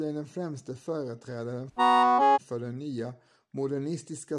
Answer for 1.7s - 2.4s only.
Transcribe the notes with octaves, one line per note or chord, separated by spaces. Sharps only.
B3 F#4 A#5
C#4 G#4